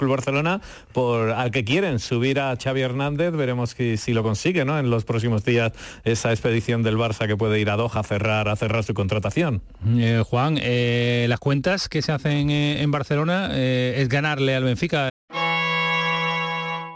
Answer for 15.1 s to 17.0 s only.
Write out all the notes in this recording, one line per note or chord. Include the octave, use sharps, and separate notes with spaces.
E3 C#5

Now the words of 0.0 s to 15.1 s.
Club Barcelona por al que quieren subir a Xavi Hernández. Veremos que, si lo consigue, ¿no? En los próximos días esa expedición del Barça que puede ir a Doha a cerrar, a cerrar su contratación. Eh, Juan, eh, las cuentas que se hacen eh, en Barcelona es ganarle al Benfica